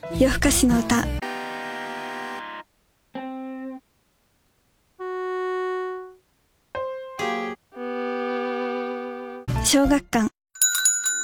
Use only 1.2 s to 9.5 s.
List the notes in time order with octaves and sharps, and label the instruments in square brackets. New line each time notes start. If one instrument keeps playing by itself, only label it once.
[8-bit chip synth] B3 G4 G5 [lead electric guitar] D#4 F4
[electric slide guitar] C4
[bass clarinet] F#4
[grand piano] C5
[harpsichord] F#3 A#3 C#5 [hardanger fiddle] G4 [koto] G#4
[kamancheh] B3 G4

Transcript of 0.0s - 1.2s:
夜更かしの歌。